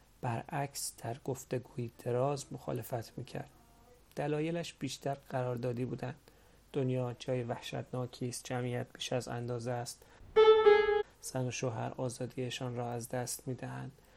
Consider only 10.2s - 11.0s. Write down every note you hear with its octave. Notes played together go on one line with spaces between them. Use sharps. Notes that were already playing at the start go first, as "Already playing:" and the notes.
A4
G#4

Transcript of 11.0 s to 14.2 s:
زن و شوهر آزادیشان را از دست می دهند.